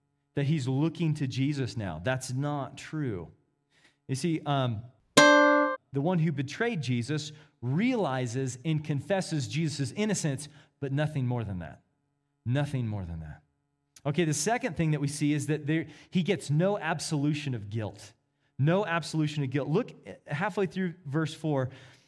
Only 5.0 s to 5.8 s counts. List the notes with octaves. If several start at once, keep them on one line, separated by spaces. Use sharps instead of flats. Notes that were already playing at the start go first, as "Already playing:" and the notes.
D4 C5